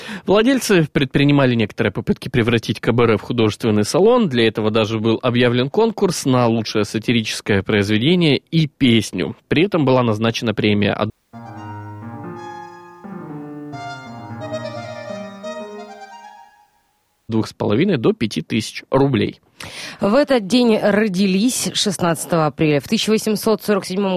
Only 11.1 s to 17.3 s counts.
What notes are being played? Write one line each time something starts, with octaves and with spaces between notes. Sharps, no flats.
A#2 F5
G#2 G5
G#2 A#5
A#2
D3
F3
G#5
G3
F3
D#3
D3
C3 F5
A#2
G#2
A#2
D3 D#5
A#2 D#5
G#2 D5
A#2 F5
D#5
D5
G3 D#5
A#3 D#5
G#3
F5
G5
G5
A#5
G#5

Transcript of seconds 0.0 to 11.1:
Владельцы предпринимали некоторые попытки превратить КБР в художественный салон. Для этого даже был объявлен конкурс на лучшее сатирическое произведение и песню. При этом была назначена премия от